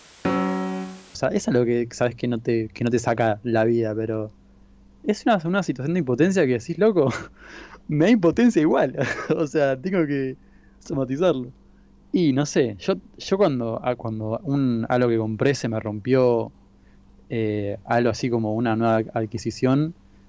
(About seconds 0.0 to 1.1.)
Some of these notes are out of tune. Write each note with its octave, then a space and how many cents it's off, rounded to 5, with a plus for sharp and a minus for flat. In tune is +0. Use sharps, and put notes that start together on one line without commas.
F#3 +25 C#4 +0 C5 -30